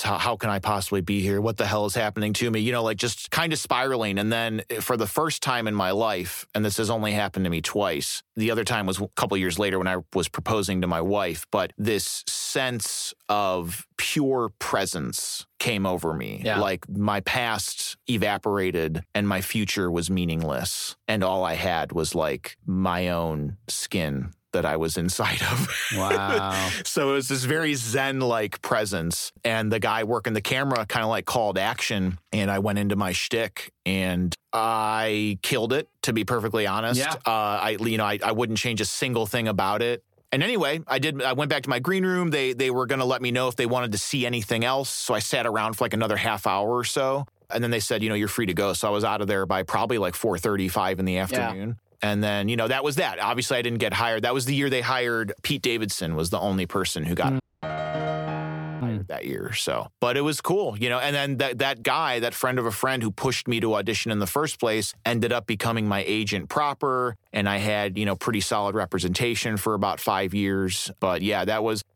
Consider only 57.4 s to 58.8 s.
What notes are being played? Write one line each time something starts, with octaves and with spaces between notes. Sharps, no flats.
D#2 D#5
F5
D#5
F5
D#3 D#5
F5
D#5
D#2 G#5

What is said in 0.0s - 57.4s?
How, how can I possibly be here? What the hell is happening to me? You know, like just kind of spiraling. And then eh, for the first time in my life, and this has only happened to me twice, the other time was a couple years later when I was proposing to my wife, but this sense of pure presence came over me. Yeah. Like my past evaporated and my future was meaningless. And all I had was like my own skin that I was inside of. Wow. so it was this very zen like presence. And the guy working the camera kind of like called action. And I went into my shtick and I killed it, to be perfectly honest. Yeah. Uh, I, you know, I, I wouldn't change a single thing about it. And anyway, I did. I went back to my green room. They they were going to let me know if they wanted to see anything else. So I sat around for like another half hour or so, and then they said, you know, you're free to go. So I was out of there by probably like 4:35 in the afternoon. And then, you know, that was that. Obviously, I didn't get hired. That was the year they hired Pete Davidson was the only person who got hmm.